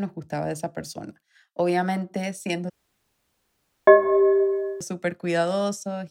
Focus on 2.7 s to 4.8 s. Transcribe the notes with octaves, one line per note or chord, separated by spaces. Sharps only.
G4 D#5